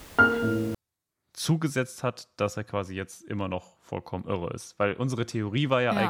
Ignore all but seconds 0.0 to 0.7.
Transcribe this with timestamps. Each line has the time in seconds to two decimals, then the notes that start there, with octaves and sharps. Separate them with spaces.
0.19 A#3 F6
0.42 A2